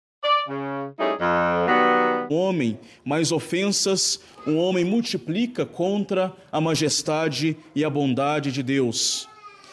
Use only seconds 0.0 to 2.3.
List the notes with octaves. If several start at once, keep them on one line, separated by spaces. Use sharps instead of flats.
D5
C#3
G3 A3 C#4 D#4 E4 G#4
F2
D#3 F#3 G3 B3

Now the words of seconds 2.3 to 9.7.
homem, mais ofensas o homem multiplica contra a majestade e a bondade de Deus.